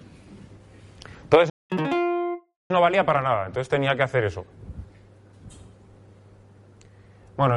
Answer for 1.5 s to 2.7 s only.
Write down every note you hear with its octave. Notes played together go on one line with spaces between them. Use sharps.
F#3
D#3
C#4
F4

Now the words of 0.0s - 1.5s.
Entonces